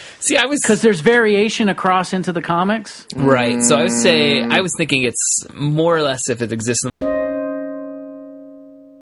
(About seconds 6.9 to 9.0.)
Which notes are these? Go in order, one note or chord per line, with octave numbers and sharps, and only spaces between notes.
C#4 C5 D#5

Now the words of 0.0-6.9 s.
See, I was because there's variation across into the comics. Right. So I would say I was thinking it's more or less if it exists in